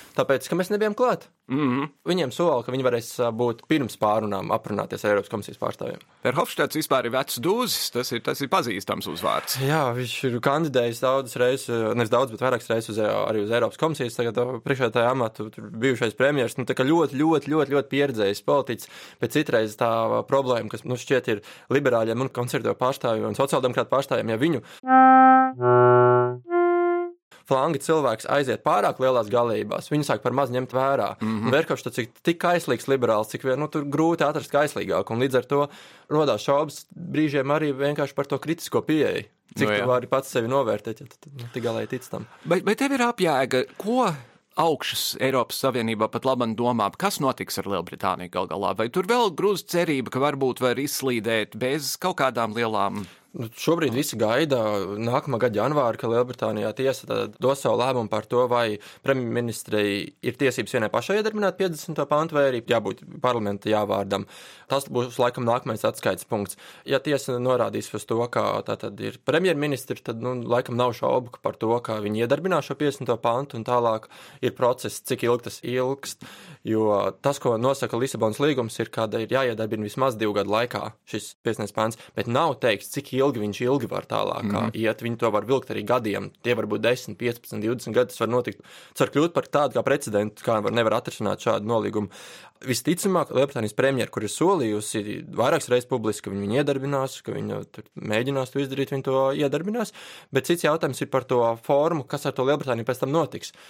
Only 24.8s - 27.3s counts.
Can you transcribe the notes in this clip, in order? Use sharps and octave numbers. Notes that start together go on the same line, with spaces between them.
C4
B2
F4